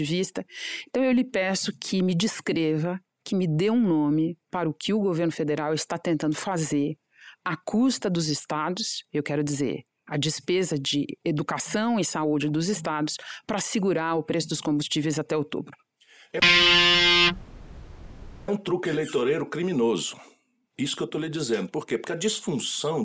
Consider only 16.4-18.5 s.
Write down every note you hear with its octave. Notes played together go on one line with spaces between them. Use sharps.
F3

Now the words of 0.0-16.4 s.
vista. Então eu lhe peço que me descreva, que me dê um nome para o que o governo federal está tentando fazer à custa dos estados, eu quero dizer, a despesa de educação e saúde dos estados para segurar o preço dos combustíveis até outubro. É